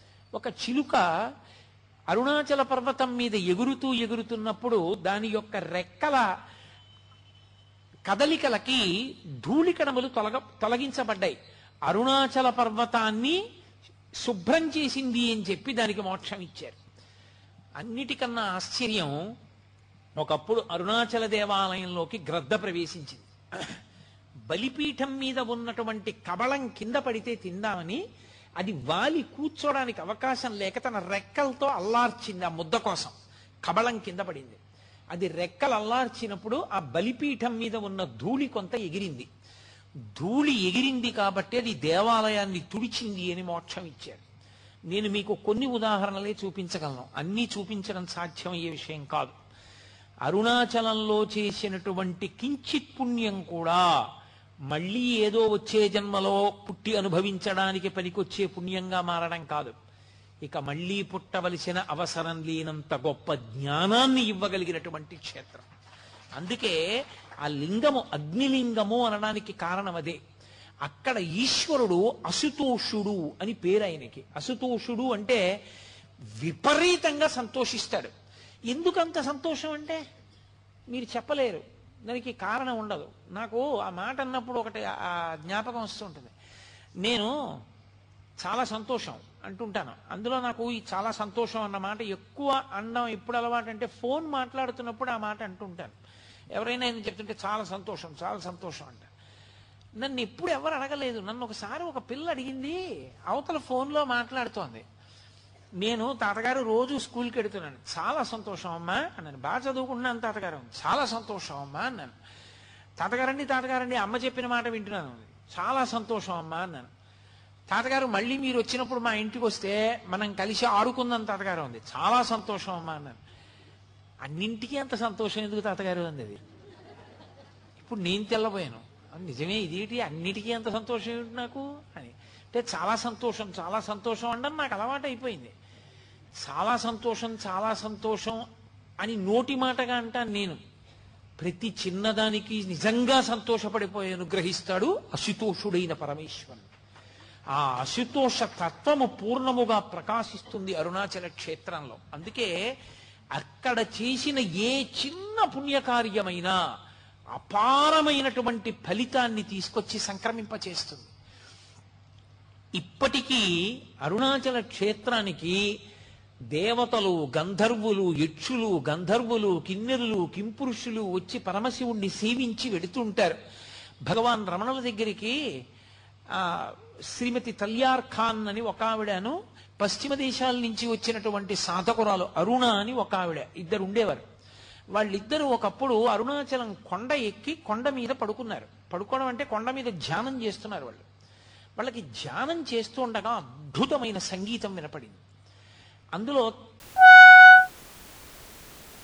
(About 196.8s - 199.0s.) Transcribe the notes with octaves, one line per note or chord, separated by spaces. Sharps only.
F#5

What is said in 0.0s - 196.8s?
ఒక చిలుక అరుణాచల పర్వతం మీద ఎగురుతూ ఎగురుతున్నప్పుడు దాని యొక్క రెక్కల కదలికలకి ధూళికణములు తొలగ తొలగించబడ్డాయి. అరుణాచల పర్వతాన్ని శుభ్రం చేసింది అని చెప్పి దానికి మోక్షం ఇచ్చారు. అన్నిటికన్నా ఆశ్చర్యం ఒకప్పుడు అరుణాచల దేవాలయంలోకి గ్రద్ద ప్రవేశించింది. బలిపీఠం మీద ఉన్నటువంటి కబళం కింద పడితే తిందామని అది వాలి కూర్చోడానికి అవకాశం లేక తన రెక్కలతో అల్లార్చింది ఆ ముద్ద కోసం. కబళం కింద పడింది. అది రెక్కలు అల్లార్చినప్పుడు ఆ బలిపీఠం మీద ఉన్న ధూళి కొంత ఎగిరింది. ధూళి ఎగిరింది కాబట్టి అది దేవాలయాన్ని తుడిచింది అని మోక్షం ఇచ్చారు. నేను మీకు కొన్ని ఉదాహరణలే చూపించగలను. అన్నీ చూపించడం సాధ్యమయ్యే విషయం కాదు. అరుణాచలంలో చేసినటువంటి కించిత్ పుణ్యం కూడా మళ్ళీ ఏదో వచ్చే జన్మలో పుట్టి అనుభవించడానికి పనికొచ్చే పుణ్యంగా మారడం కాదు. ఇక మళ్ళీ పుట్టవలసిన అవసరం లేనంత గొప్ప జ్ఞానాన్ని ఇవ్వగలిగినటువంటి క్షేత్రం. అందుకే ఆ లింగము అగ్నిలింగము అనడానికి కారణం అదే అక్కడ ఈశ్వరుడు అసుతోషుడు అని పేరు ఆయనకి. అసుతోషుడు అంటే విపరీతంగా సంతోషిస్తాడు. ఎందుకంత సంతోషం అంటే? మీరు చెప్పలేరు. దానికి కారణం ఉండదు. నాకు ఆ మాట అన్నప్పుడు ఒకటి ఆ జ్ఞాపకం వస్తుంటుంది నేను చాలా సంతోషం అంటుంటాను. అందులో నాకు ఈ చాలా సంతోషం అన్న మాట ఎక్కువ అన్నం ఎప్పుడు అలవాటు అంటే ఫోన్ మాట్లాడుతున్నప్పుడు ఆ మాట అంటుంటాను. ఎవరైనా ఏం చెప్తుంటే చాలా సంతోషం చాలా సంతోషం అంట. నన్ను ఎప్పుడు ఎవరు అడగలేదు. నన్ను ఒకసారి ఒక పిల్ల అడిగింది అవతల ఫోన్లో మాట్లాడుతోంది. నేను తాతగారు రోజు స్కూల్కి వెడుతున్నాను చాలా సంతోషం అమ్మా అన్నాను. బాగా చదువుకుంటున్నాను తాతగారు. చాలా సంతోషం అమ్మా అన్నాను. తాతగారండి తాతగారండి అమ్మ చెప్పిన మాట వింటున్నాను. చాలా సంతోషం అమ్మా అన్నాను. తాతగారు మళ్ళీ మీరు వచ్చినప్పుడు మా ఇంటికి వస్తే మనం కలిసి ఆడుకుందాం తాతగారు ఉంది చాలా సంతోషం అమ్మా అన్నాను. అన్నింటికీ అంత సంతోషం ఎందుకు తాతగారు ఉంది అది? ఇప్పుడు నేను తెల్లబోయాను. నిజమే ఇదేంటి? అన్నిటికీ అంత సంతోషం ఏమిటి నాకు? అని. అంటే చాలా సంతోషం చాలా సంతోషం అనడం నాకు అలవాటు అయిపోయింది చాలా సంతోషం చాలా సంతోషం అని నోటి మాటగా అంటాను నేను. ప్రతి చిన్నదానికి నిజంగా సంతోషపడిపోయాను గ్రహిస్తాడు అశుతోషుడైన పరమేశ్వరుడు. ఆ అశుతోష తత్వము పూర్ణముగా ప్రకాశిస్తుంది అరుణాచల క్షేత్రంలో. అందుకే అక్కడ చేసిన ఏ చిన్న పుణ్యకార్యమైనా అపారమైనటువంటి ఫలితాన్ని తీసుకొచ్చి సంక్రమింపచేస్తుంది. ఇప్పటికీ అరుణాచల క్షేత్రానికి దేవతలు గంధర్వులు యక్షులు గంధర్వులు కిన్నెరులు కింపురుషులు వచ్చి పరమశివుణ్ణి సేవించి వెడుతుంటారు. భగవాన్ రమణుల దగ్గరికి ఆ శ్రీమతి తల్యార్ ఖాన్ అని ఒక ఆవిడను పశ్చిమ దేశాల నుంచి వచ్చినటువంటి సాధకురాలు అరుణ అని ఒక ఆవిడ ఇద్దరు ఉండేవారు. వాళ్ళిద్దరూ ఒకప్పుడు అరుణాచలం కొండ ఎక్కి కొండ మీద పడుకున్నారు. పడుకోవడం అంటే కొండ మీద ధ్యానం చేస్తున్నారు వాళ్ళు. వాళ్ళకి ధ్యానం చేస్తూ ఉండగా అద్భుతమైన సంగీతం వినపడింది. అందులో